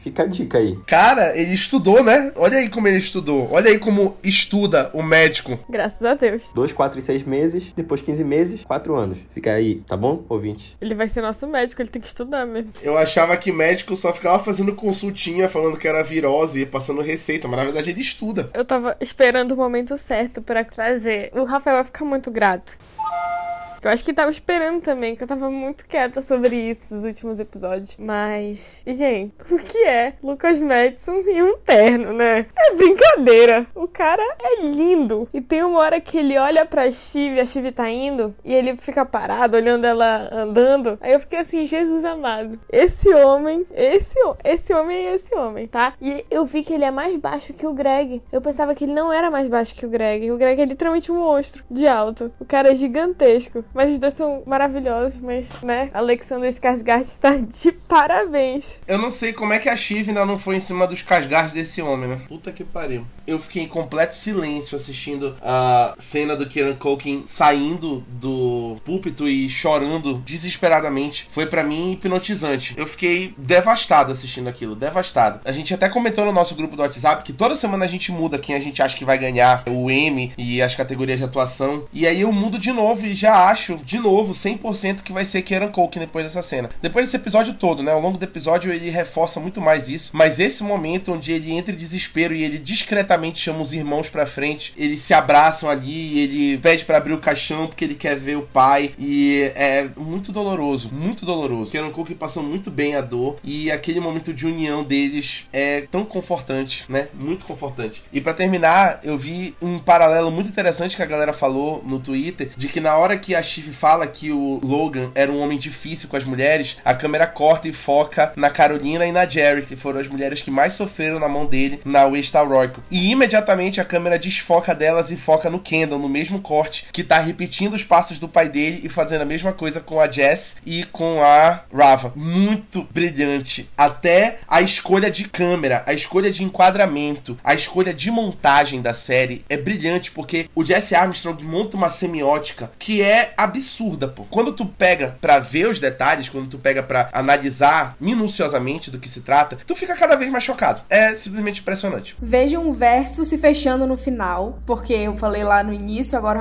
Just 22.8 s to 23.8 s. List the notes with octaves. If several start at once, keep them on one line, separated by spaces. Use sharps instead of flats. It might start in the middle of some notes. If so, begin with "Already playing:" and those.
A5
D#6
F5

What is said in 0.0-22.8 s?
Fica a dica aí. Cara, ele estudou, né? Olha aí como ele estudou. Olha aí como estuda o médico. Graças a Deus. 2, 4 e 6 meses, depois 15 meses, 4 anos. Fica aí, tá bom, ouvinte? Ele vai ser nosso médico, ele tem que estudar mesmo. Eu achava que médico só ficava fazendo consultinha, falando que era virose e passando receita, mas na verdade ele estuda. Eu tava esperando o momento certo pra trazer. O Rafael vai ficar muito grato.